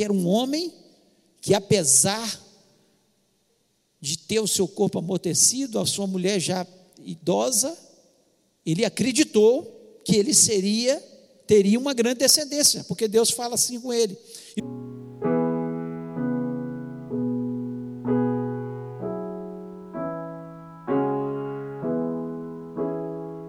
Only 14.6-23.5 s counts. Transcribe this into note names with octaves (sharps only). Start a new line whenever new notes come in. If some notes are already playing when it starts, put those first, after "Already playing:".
Already playing: B2 G#3 C#4
E3 B3 G#4
C#3 E3 B3
B2 B3 G#4
B2 B3 G#4
F#3 E4 G#4
E3 C#4 E4
C#3 G#3 C#4 F#4
E3 G#3 B3 E4
E3 C#4 E4 G#4